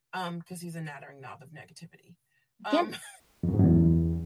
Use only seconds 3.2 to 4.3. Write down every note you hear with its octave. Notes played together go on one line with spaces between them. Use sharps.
F2
F#2
G#2
F#2
E2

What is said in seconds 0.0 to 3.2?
Um, because he's a nattering knob of negativity. Um Yeah.